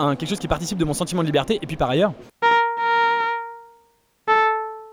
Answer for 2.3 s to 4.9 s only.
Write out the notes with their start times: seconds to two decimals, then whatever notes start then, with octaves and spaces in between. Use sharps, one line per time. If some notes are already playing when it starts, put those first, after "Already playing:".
2.43 A#4
2.80 A#4
4.28 A4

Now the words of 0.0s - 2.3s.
quelque chose qui participe de mon sentiment de liberté. Et puis par ailleurs,